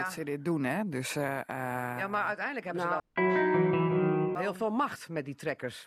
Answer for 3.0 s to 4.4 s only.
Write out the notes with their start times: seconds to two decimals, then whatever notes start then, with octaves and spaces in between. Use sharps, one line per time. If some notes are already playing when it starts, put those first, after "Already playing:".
3.17 F#3 E4
3.36 D#4
3.54 E3 F#3
3.73 E3
3.91 D#3 F#3